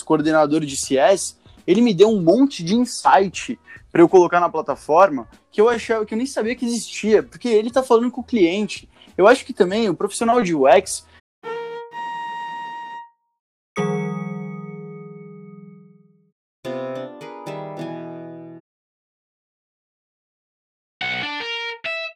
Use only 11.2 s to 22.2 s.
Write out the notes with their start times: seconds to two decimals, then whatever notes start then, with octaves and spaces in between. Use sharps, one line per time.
11.44 A#4
11.93 A#5
13.76 D#3 F3 G3 G#4 D#6 C#7
16.65 C3 B3 F4
16.95 D4
17.21 G#4 A#4 B4
17.46 D#3 G3 G#4 E5
17.77 B2 E3 G#5
21.02 B1 F#5
21.23 D4
21.40 A#4
21.86 E5